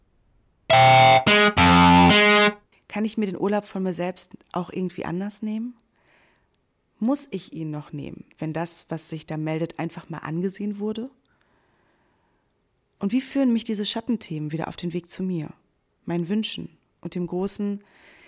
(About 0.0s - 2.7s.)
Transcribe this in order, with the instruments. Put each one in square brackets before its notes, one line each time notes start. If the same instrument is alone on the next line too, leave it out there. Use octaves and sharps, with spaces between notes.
[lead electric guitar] E5 G5
G#3
F2
G#3